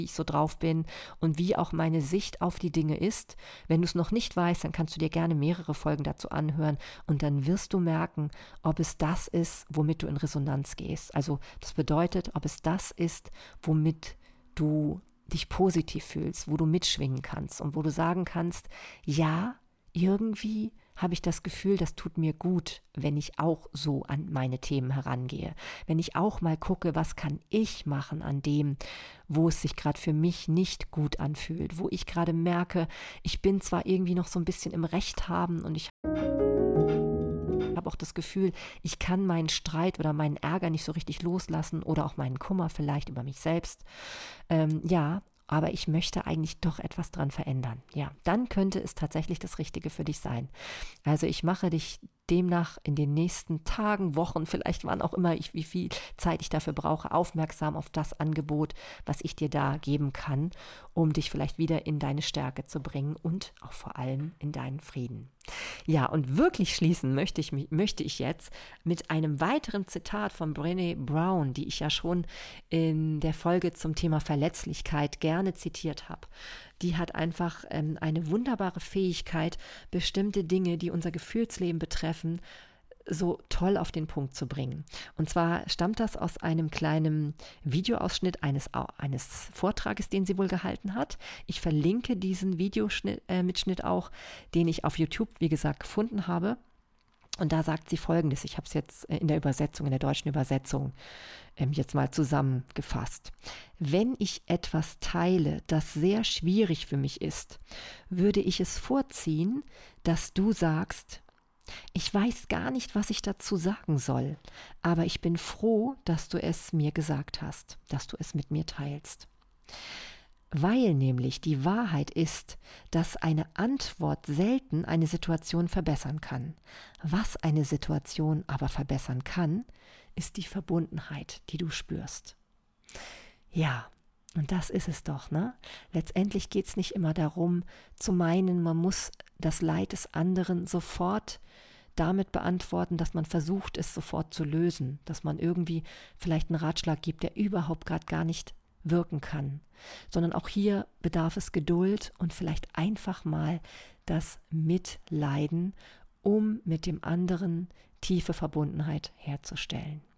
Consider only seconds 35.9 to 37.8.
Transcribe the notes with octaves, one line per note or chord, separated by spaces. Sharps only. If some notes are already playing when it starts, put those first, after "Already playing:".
A#1 D#4
A#1 C#4
A#1 G#4
A#3 F#4
D#3 G#4
A#3
E2
D#3
G#1 F#4